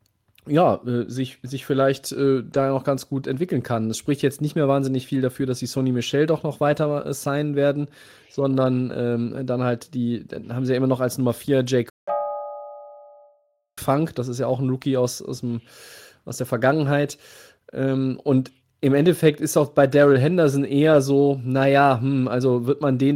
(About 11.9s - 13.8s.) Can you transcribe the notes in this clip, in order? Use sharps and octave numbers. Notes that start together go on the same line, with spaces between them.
D5 E5 F5 G#5 D#6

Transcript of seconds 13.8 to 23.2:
Funk, das ist ja auch ein Rookie aus, aus, dem, aus der Vergangenheit. Ähm, und im Endeffekt ist auch bei Daryl Henderson eher so, naja, hm, also wird man den